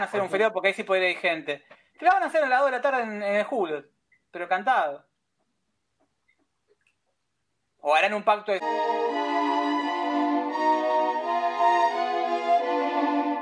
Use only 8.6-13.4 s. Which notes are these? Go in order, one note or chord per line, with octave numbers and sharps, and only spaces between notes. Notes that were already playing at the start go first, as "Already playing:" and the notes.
Already playing: A#3 D#4 G#4 A#5
D4 F4 G#4 B5
B3 D4 F4
B3 D#4 F#4 A#5
A#5
B3 F4 G#4 A#5
A#5
B3 F4 G#4 F#5
F5
B3 D4 F4 B4
B4